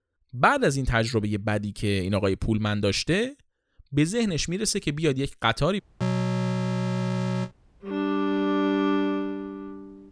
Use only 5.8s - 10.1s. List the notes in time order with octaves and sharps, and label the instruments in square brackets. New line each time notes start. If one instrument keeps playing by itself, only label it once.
[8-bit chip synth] B2 F#3
[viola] G3 D4